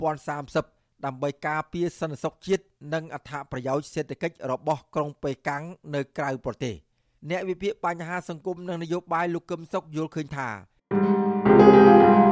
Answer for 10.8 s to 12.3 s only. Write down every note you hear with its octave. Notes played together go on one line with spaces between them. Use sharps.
G#2 G3
C#2 C3 F3 G#3 G4
G#4
G4
F4
G#2 G3 F4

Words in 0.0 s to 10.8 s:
2030ដើម្បីការពារសន្តិសុខជាតិនិងអត្ថប្រយោជន៍សេដ្ឋកិច្ចរបស់ក្រុងប៉េកាំងនៅក្រៅប្រទេស អ្នកវិភាគបញ្ហាសង្គមនិងនយោបាយលោកកឹមសុខយល់ឃើញថា